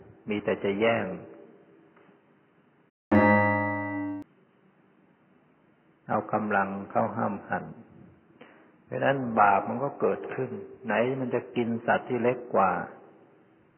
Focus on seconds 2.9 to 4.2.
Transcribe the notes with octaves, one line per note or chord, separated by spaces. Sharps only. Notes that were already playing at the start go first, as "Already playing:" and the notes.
G#2 D4 B6